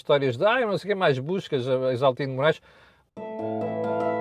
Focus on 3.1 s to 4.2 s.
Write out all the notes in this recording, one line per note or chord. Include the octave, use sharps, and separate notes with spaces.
A3 E5
A2 F5
E3 E5
A3 F5
E5